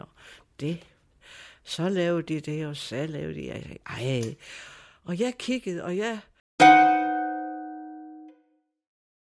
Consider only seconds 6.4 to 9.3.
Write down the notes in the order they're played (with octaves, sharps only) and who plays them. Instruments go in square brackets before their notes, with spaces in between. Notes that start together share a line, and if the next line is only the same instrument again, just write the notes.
[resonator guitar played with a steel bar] D#4 B4 C5 F#5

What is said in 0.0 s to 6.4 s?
Og det, så lavede de det, og så lavede de. Jeg sagde, ej. Og jeg kiggede, og jeg